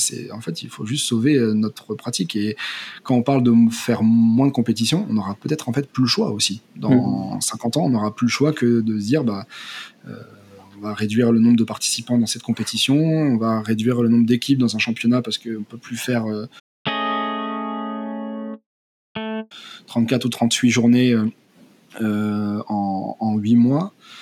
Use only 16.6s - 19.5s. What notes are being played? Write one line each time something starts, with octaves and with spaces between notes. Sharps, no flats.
A3 C#4 G#4 D#5
A3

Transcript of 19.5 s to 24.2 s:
34 euh, ou 38 journées euh, euh, en, en 8 mois.